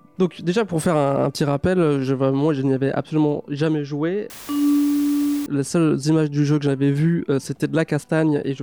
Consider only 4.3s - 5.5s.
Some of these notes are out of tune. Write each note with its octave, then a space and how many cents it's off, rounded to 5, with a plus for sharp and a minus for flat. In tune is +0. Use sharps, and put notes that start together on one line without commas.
D4 -25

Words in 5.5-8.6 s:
Les seules images du jeu que j'avais vues euh, c'était de la castagne et je